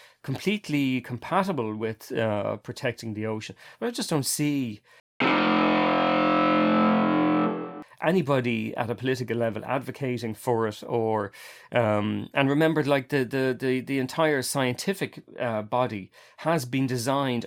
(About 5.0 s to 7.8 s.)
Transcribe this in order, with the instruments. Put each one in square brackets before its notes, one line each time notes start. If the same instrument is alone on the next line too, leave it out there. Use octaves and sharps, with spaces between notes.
[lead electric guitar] C3 F3